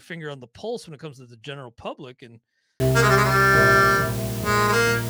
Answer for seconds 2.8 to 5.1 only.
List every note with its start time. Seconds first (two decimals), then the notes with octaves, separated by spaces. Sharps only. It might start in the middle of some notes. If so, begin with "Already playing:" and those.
Already playing: C2 C3
2.96 A#3
3.02 G#3
3.10 G3
3.17 G#3
3.25 G3
3.54 A#1 A#2
3.99 A#1 A#2
4.42 A#1 A#2 G#3
4.68 G#3
4.72 A#3
4.87 A#2